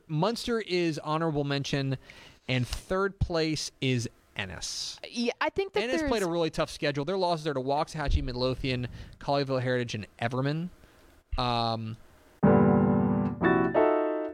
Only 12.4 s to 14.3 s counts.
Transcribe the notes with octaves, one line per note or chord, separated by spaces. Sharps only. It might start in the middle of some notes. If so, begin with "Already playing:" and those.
E2 G2 A#2 D3 G3 B3
A#1 C3 E4 F#4 A6
D#4 F4 F#4 A4 E5 F#5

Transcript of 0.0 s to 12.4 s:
Muenster is honorable mention, and third place is Ennis. Yeah, I think that Ennis there's. played a really tough schedule. Their losses are to Waxahachie, Midlothian, Colleyville Heritage, and Everman. Um,